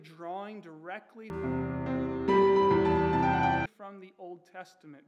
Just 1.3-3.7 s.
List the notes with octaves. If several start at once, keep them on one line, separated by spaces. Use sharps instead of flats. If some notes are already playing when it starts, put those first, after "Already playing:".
Already playing: E2 G3
C3
C4
G3 B5
B5
E2
A5
C3 A5
G5
F#5
G5